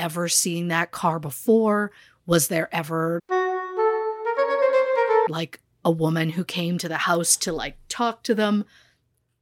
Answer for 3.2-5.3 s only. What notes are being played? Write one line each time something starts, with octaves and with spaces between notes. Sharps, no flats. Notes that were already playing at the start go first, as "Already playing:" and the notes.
F#4
A4
A#4
C#5
C#5
C5
C5
A#4
A4